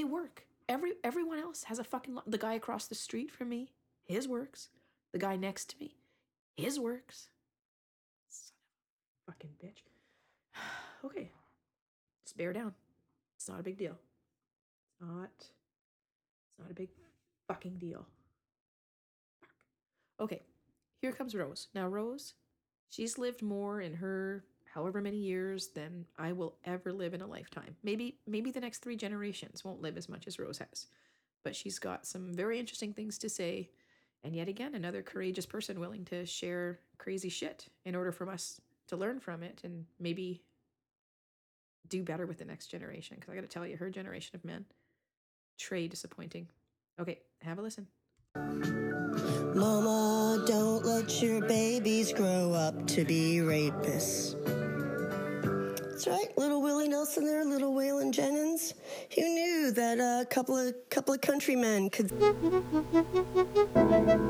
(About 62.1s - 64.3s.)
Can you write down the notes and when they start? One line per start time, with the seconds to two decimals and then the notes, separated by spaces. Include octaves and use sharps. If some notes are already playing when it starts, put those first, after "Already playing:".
Already playing: B2 A3
62.20 G#4
62.42 E4
62.51 F#4
62.72 D#4
62.92 E4
63.13 F#4
63.34 F#4
63.55 G#4
63.75 C#2 B2 A3 E4 E5
63.91 E5
64.07 E5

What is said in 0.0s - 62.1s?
work. Every everyone else has a fucking the guy across the street from me, his works. The guy next to me, his works. Son of a fucking bitch. okay. Just bear down. It's not a big deal. It's not. It's not a big fucking deal. Okay, here comes Rose. Now, Rose, She's lived more in her however many years than I will ever live in a lifetime. Maybe maybe the next 3 generations won't live as much as Rose has. But she's got some very interesting things to say and yet again another courageous person willing to share crazy shit in order for us to learn from it and maybe do better with the next generation because I got to tell you her generation of men trade disappointing. Okay, have a listen. Mama, don't let your babies grow up to be rapists. That's right, little Willie Nelson there, little Waylon Jennings. Who knew that a couple of couple of countrymen could